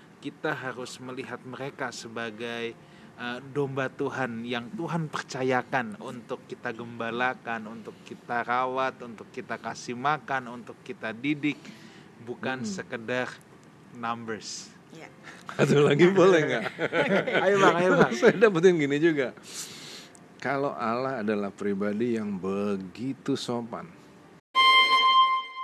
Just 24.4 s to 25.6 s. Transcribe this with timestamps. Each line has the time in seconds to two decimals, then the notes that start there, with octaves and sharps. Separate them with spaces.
24.56 C6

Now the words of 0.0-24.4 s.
kita harus melihat mereka sebagai uh, domba Tuhan yang Tuhan percayakan untuk kita gembalakan, untuk kita rawat, untuk kita kasih makan, untuk kita didik, bukan hmm. sekedar numbers. Ya. Satu lagi boleh nggak? ayo bang, ayo bang. Saya dapetin gini juga kalau Allah adalah pribadi yang begitu sopan